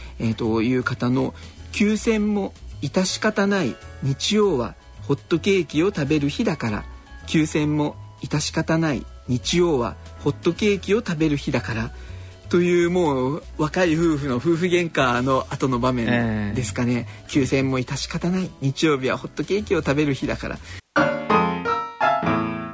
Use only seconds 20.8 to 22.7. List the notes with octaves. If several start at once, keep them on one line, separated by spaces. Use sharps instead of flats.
D#2 D4 C#5 D6 F6 F#6
F2 G#3 A4 C6 D#6
A#4 E6
E5 F5 G#5 A5
E2 A2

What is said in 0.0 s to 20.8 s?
えー、という方の「休戦も致し方ない日曜はホットケーキを食べる日だから休戦も致し方ない日曜はホットケーキを食べる日だからというもう若い夫婦の夫婦喧嘩の後の場面ですかね、えー、休戦も致し方ない。日曜日はホットケーキを食べる日だから